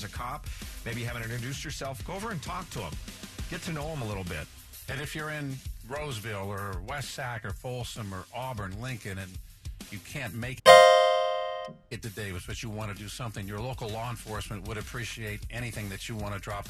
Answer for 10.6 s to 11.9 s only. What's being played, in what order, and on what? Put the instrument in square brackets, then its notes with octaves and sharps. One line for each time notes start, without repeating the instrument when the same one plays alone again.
[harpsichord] C5 D#5 F5